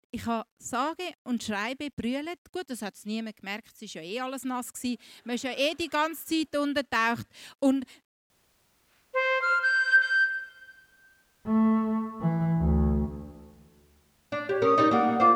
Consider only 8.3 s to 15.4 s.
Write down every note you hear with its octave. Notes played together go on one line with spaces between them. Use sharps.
C5
F6
G6
G6
A3
E3
D2
D4
G4 C#5
C#4 A#4 D#6
G3 D#4
G3 A#3 F#5
F4 C5 D6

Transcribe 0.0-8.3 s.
Ich habe sage und schreibe brüllt. Gut, das hat es niemand gemerkt. Es war ja eh alles nass. Gewesen. Man ist ja eh die ganze Zeit untertaucht. Und